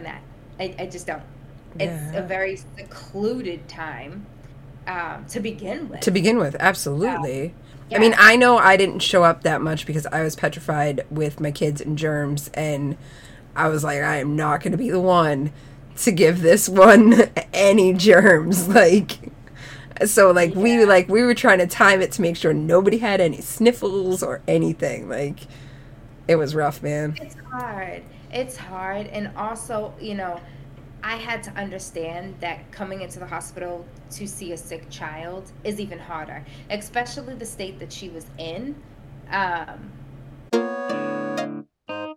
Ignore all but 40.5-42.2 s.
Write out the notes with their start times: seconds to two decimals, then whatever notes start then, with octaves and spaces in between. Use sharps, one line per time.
40.53 A#3 B3 F4 A#4 C#5
40.89 A2 D3 D5
41.37 D#5 F5
41.89 G#2 D#4 C5